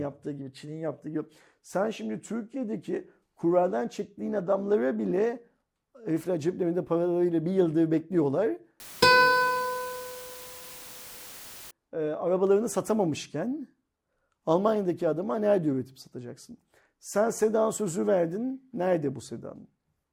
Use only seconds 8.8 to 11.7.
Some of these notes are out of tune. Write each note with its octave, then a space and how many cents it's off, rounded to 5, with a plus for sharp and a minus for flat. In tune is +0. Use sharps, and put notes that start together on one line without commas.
B4 +30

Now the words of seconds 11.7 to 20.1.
Ee, arabalarını satamamışken Almanya'daki adama nerede üretip satacaksın? Sen sedan sözü verdin. Nerede bu sedan?